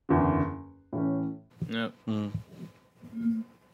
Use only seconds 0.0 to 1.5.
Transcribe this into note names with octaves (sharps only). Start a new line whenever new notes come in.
F#1 E2 D3
A2 E3 A3 C#4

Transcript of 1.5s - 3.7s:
Ja.